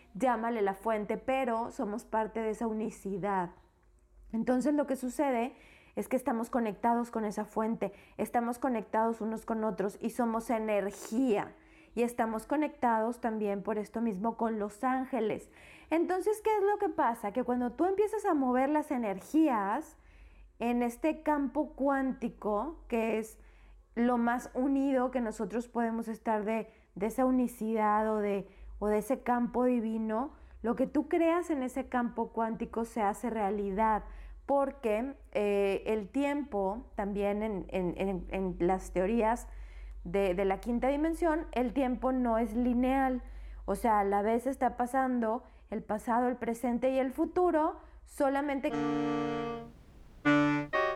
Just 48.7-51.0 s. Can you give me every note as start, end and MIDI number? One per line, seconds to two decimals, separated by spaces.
48.71 49.68 50
48.71 49.68 58
48.71 49.68 62
50.25 50.60 50
50.25 50.60 62
50.74 50.92 66
50.74 50.92 67
50.74 50.92 73
50.74 50.92 75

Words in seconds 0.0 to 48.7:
llámale la fuente, pero somos parte de esa unicidad. Entonces lo que sucede es que estamos conectados con esa fuente, estamos conectados unos con otros y somos energía. Y estamos conectados también por esto mismo con los ángeles. Entonces, ¿qué es lo que pasa? Que cuando tú empiezas a mover las energías en este campo cuántico, que es lo más unido que nosotros podemos estar de, de esa unicidad o de o de ese campo divino, lo que tú creas en ese campo cuántico se hace realidad, porque eh, el tiempo, también en, las teorías de, de, la quinta dimensión, el tiempo no es lineal, o sea, a la vez está pasando el pasado, el presente y el futuro, solamente